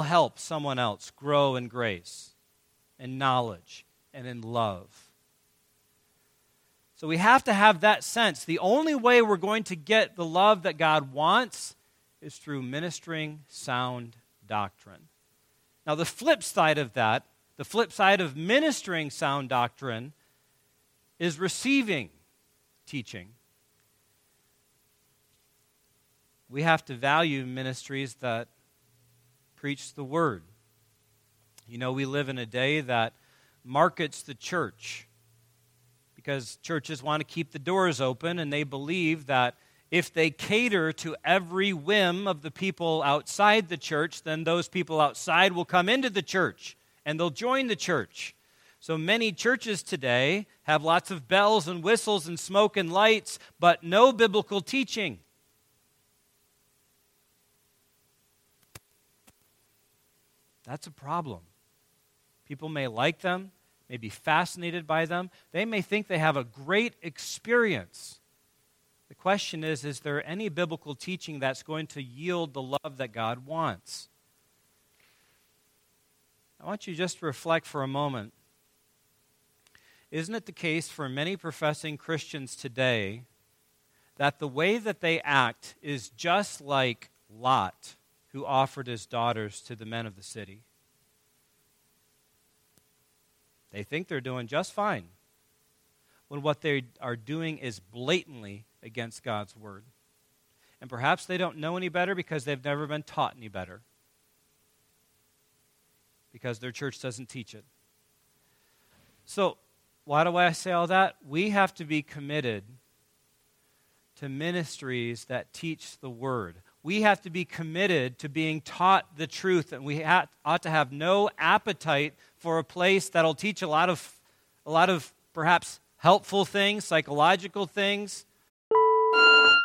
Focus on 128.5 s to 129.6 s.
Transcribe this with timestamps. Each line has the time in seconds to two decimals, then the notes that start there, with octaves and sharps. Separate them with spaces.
128.71 A4 B5
129.15 F6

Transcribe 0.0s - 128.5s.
help someone else grow in grace and knowledge and in love. So we have to have that sense. The only way we're going to get the love that God wants is through ministering sound doctrine. Now, the flip side of that, the flip side of ministering sound doctrine, is receiving teaching. We have to value ministries that preach the word. You know, we live in a day that markets the church because churches want to keep the doors open and they believe that if they cater to every whim of the people outside the church, then those people outside will come into the church and they'll join the church. So many churches today have lots of bells and whistles and smoke and lights, but no biblical teaching. That's a problem. People may like them, may be fascinated by them. They may think they have a great experience. The question is is there any biblical teaching that's going to yield the love that God wants? I want you just to reflect for a moment. Isn't it the case for many professing Christians today that the way that they act is just like Lot, who offered his daughters to the men of the city? They think they're doing just fine when what they are doing is blatantly against God's word. And perhaps they don't know any better because they've never been taught any better. Because their church doesn't teach it. So, why do I say all that? We have to be committed to ministries that teach the word. We have to be committed to being taught the truth, and we ought to have no appetite for a place that'll teach a lot of, a lot of perhaps helpful things, psychological things,